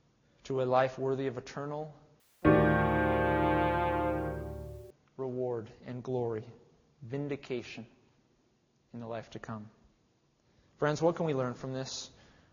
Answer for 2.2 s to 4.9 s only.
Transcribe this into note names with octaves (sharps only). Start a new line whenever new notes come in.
D2 A2 D#3 F3 F#4 G4 D5